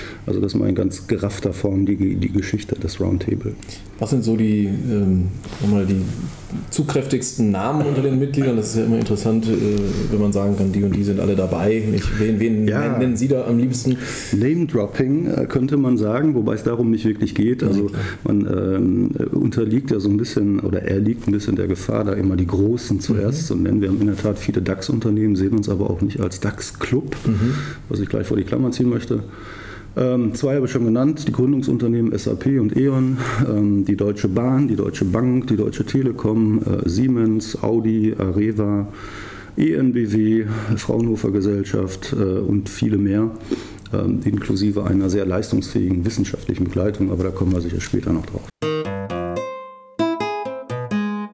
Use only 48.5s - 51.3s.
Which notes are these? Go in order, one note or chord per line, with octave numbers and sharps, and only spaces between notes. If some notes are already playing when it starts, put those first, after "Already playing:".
D#3
G2
F2
C5
E4
G#4
C4
B2
G#3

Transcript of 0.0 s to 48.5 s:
Also das ist mal in ganz geraffter Form die, die Geschichte des Roundtable. Was sind so die, ähm, die zugkräftigsten Namen unter den Mitgliedern? Das ist ja immer interessant, äh, wenn man sagen kann, die und die sind alle dabei. Ich, wen, wen ja. nennen Sie da am liebsten? Name-Dropping äh, könnte man sagen, wobei es darum nicht wirklich geht. Also man ähm, unterliegt ja so ein bisschen oder er liegt ein bisschen der Gefahr, da immer die Großen zuerst mhm. zu nennen. Wir haben in der Tat viele DAX-Unternehmen, sehen uns aber aber auch nicht als DAX-Club, mhm. was ich gleich vor die Klammer ziehen möchte. Ähm, zwei habe ich schon genannt, die Gründungsunternehmen SAP und E.ON, ähm, die Deutsche Bahn, die Deutsche Bank, die Deutsche Telekom, äh, Siemens, Audi, Areva, ENBW, Fraunhofer Gesellschaft äh, und viele mehr. ähm, inklusive einer sehr leistungsfähigen wissenschaftlichen Begleitung, aber da kommen wir sicher später noch drauf.